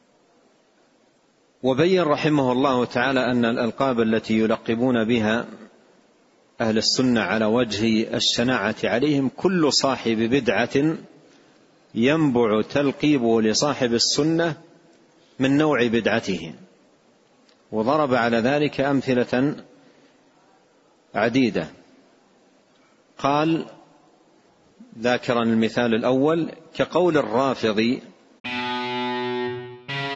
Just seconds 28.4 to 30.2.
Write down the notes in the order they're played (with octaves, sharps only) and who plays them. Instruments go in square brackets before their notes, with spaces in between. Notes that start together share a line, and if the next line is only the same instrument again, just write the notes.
[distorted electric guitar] B2
C#3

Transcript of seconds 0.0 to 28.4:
وبين رحمه الله تعالى أن الألقاب التي يلقبون بها أهل السنة على وجه الشناعة عليهم كل صاحب بدعة ينبع تلقيبه لصاحب السنة من نوع بدعته. وضرب على ذلك أمثلة عديدة. قال ذاكرا المثال الأول كقول الرافض